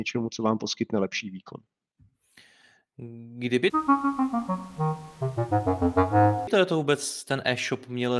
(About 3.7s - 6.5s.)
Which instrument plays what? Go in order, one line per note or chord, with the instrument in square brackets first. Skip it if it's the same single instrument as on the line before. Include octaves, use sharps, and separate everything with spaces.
[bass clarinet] D#4
C#4
C#4
C4
A#3
F#3
D#3
C3
A#2
G#2
F#2
F2
F#2
G#2